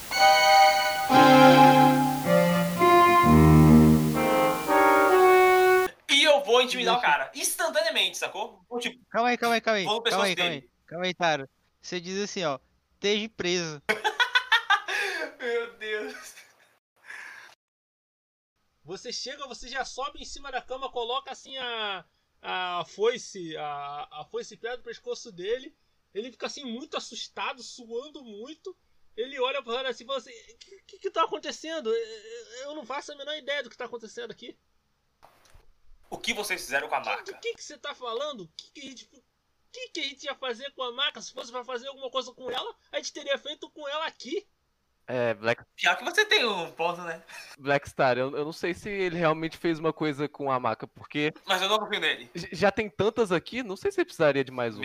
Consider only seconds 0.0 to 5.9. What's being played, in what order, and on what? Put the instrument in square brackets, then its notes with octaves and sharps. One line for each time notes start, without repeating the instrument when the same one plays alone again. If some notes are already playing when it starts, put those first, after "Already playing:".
[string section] D#5 G5 B5 F#6 C#7
D3 C4 F4 C5 G5 G#5
F3 D5
[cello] F4
D#2
[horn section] D#3 F3 G#3 A3 C4
D4 D#4 G4 A#4 C#5
F#4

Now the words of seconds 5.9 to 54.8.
e eu vou intimidar o cara. Instantaneamente, sacou? Vou, tipo, Calma aí, calma aí, calma aí. Calma aí, calma aí. Calma aí, Taro. Você diz assim, ó. Esteja preso. Meu Deus. Você chega, você já sobe em cima da cama, coloca assim a, a foice, a, a foice perto do pescoço dele. Ele fica assim muito assustado, suando muito. Ele olha pra ela assim e fala assim: O que, que, que tá acontecendo? Eu- Eu não faço a menor ideia do que tá acontecendo aqui. O que vocês fizeram com a marca? que, que você tá falando? O que, que a gente. O que, que a gente ia fazer com a maca? Se fosse pra fazer alguma coisa com ela, a gente teria feito com ela aqui. É, Black, Pior que você tem um ponto, né? Black Star, eu, eu não sei se ele realmente fez uma coisa com a maca, porque Mas eu não confio nele. já tem tantas aqui, não sei se ele precisaria de mais uma.